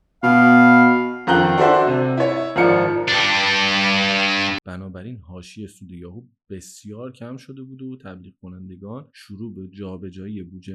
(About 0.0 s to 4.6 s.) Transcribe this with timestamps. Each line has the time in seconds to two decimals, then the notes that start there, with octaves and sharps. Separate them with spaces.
0.23 B2 F5
1.27 F2 D#3 F4 A#5 F#6 G7
1.57 D4 F#4 A4 C5 E5
1.87 C3
2.17 E4 C#5
2.56 G#1 F3 F4 A#4 D5 C#7
3.08 G2 D4